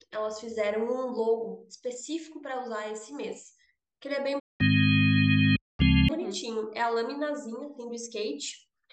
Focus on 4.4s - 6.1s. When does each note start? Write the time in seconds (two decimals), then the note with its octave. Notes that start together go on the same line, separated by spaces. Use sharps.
4.60 G#2 D#3 G#3 C4
5.79 D2 C#3 F3 G#3 C4